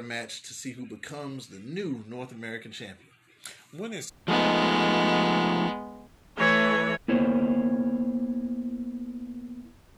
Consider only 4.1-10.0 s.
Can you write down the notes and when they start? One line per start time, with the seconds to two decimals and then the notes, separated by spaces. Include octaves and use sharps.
4.28 F3 G#3 A3 B3 D#4
6.37 E3 A3 C#5
7.08 A#3 B3 E4 C5 C#5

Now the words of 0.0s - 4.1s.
match to see who becomes the new North American champion. When is